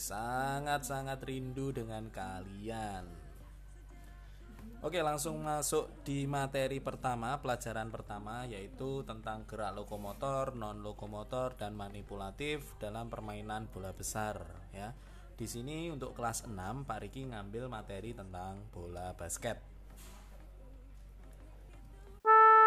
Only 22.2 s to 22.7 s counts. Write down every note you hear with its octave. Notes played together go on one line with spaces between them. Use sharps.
A4